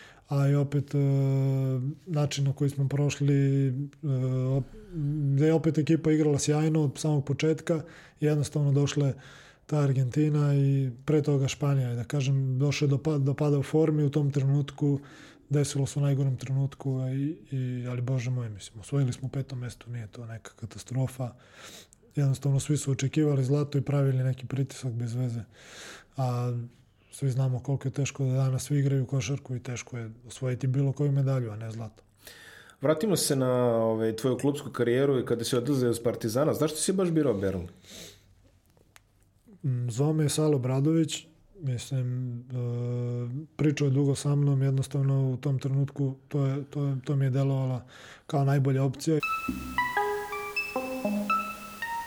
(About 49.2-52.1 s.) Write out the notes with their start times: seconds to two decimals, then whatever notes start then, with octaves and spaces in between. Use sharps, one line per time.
49.23 E6
49.48 C2
49.78 B5
49.97 G#4
50.32 D6
50.56 E7
50.76 C4
51.05 G#3
51.30 E6
51.82 A#5